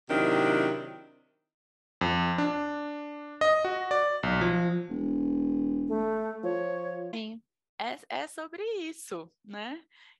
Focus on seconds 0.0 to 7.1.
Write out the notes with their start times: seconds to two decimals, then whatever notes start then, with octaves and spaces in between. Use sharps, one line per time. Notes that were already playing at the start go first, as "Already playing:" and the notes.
0.09 C3 D#3 F#3 D4 E4
2.01 F2
2.38 D4
3.41 D#5
3.65 F#4
3.91 D5
4.23 B1
4.41 F3
4.90 E1
5.88 A3
6.44 F3 C#5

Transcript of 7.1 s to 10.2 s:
mim. É, é sobre isso, né?